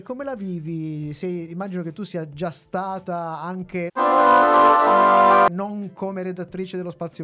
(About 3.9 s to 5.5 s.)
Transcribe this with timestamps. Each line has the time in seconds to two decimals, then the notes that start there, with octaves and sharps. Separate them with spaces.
3.96 B3 C4 D4 F4 C5
4.04 D5
4.11 C5
4.19 B3 B4
4.41 A4
4.52 G4
4.63 A4
4.74 D4 D5
4.81 E5
4.85 G3 B3 F4 F5
5.25 F5
5.30 G4 G5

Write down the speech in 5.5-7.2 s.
non come redattrice dello Spazio